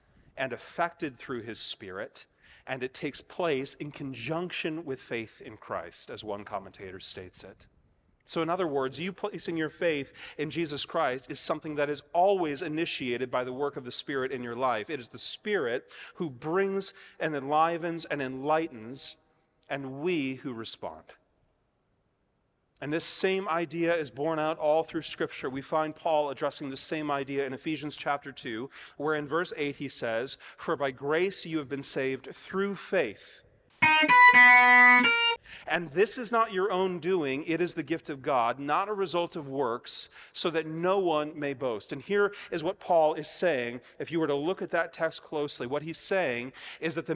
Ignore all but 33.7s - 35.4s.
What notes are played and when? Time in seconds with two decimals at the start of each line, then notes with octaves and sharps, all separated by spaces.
33.83 D#4
34.10 B4
34.34 B3
35.05 A#4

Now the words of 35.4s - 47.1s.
And this is not your own doing, it is the gift of God, not a result of works, so that no one may boast. And here is what Paul is saying. If you were to look at that text closely, what he's saying is that the